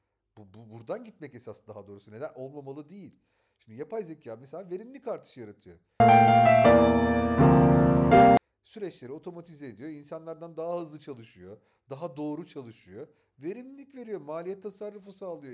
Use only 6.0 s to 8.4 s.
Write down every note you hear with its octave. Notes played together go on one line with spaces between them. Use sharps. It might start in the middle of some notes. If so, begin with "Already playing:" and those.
Already playing: A#2 A3 F5
G5
F5
E5
E2 E3 A#3 D5
D2 C3 F3 A#3
C3 G3 A#3 F5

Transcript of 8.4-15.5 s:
Süreçleri otomatize ediyor. insanlardan daha hızlı çalışıyor. Daha doğru çalışıyor. Verimlilik veriyor. Maliyet tasarrufu sağlıyor.